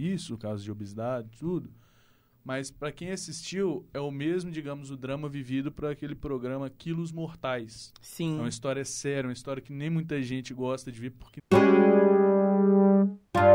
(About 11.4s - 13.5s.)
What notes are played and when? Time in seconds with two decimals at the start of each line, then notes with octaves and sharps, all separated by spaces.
11.52 G3 G#3 C#4 F#4
13.35 G2 G3 F4